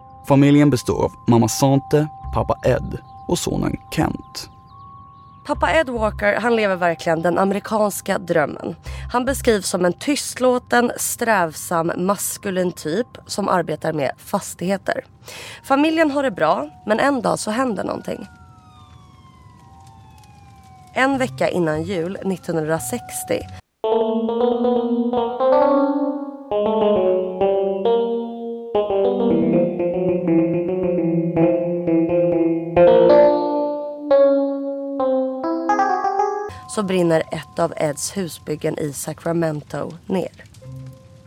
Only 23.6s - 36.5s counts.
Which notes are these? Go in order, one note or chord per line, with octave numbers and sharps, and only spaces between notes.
A3
A#3
A3
A#3
B3
A#3
B3
A#3
B3
A#3
C4
D4
C#4
G#3
A3
G#3
F#3
G3
A#3
G#3
G3
B3
A#3
E3
E3
F3
F3
F#3
F3
E3
F3
F3
F#3
F3
E3
E3
F3
E3
F3
E3
F3
A#3
D4
C#4
C4
E4
G#4
G4
F#4
G4
G#4